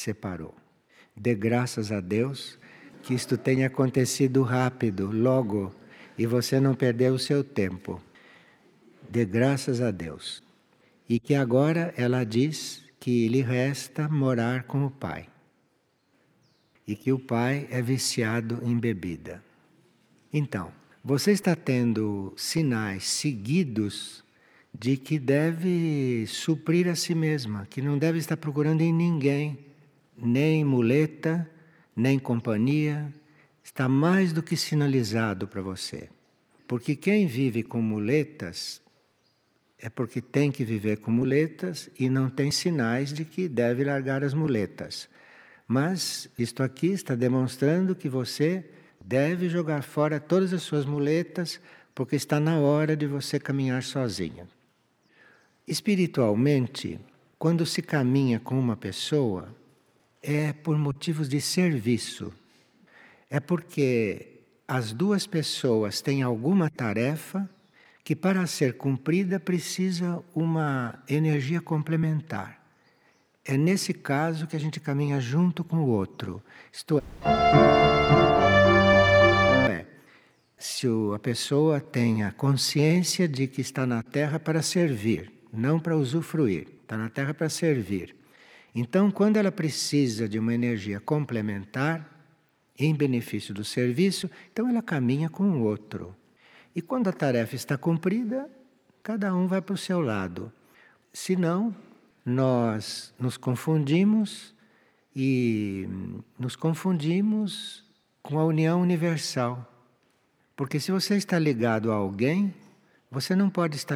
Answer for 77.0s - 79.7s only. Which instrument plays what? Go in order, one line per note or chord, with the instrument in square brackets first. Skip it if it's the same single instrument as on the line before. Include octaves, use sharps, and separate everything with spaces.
[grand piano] D2 [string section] F5
[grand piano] D3 A3 D4 F4
D2
D3 A3 D4 F4
[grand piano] G2 [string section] D5
[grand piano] G3 F4
G2
G3 F4
C3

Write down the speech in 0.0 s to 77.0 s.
separou. Dê graças a Deus que isto tenha acontecido rápido, logo, e você não perdeu o seu tempo. Dê graças a Deus. E que agora ela diz que lhe resta morar com o pai. E que o pai é viciado em bebida. Então, você está tendo sinais seguidos de que deve suprir a si mesma, que não deve estar procurando em ninguém nem muleta, nem companhia, está mais do que sinalizado para você. Porque quem vive com muletas é porque tem que viver com muletas e não tem sinais de que deve largar as muletas. Mas isto aqui está demonstrando que você deve jogar fora todas as suas muletas, porque está na hora de você caminhar sozinha. Espiritualmente, quando se caminha com uma pessoa, é por motivos de serviço. É porque as duas pessoas têm alguma tarefa que, para ser cumprida, precisa uma energia complementar. É nesse caso que a gente caminha junto com o outro. Isto